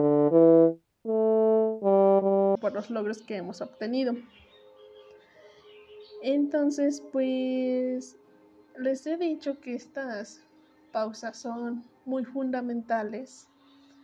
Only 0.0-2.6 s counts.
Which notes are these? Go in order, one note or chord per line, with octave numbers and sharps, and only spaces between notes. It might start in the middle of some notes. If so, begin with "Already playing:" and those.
Already playing: D3
E3
A3
G3
G3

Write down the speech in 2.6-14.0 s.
por los logros que hemos obtenido. Entonces, pues les he dicho que estas pausas son muy fundamentales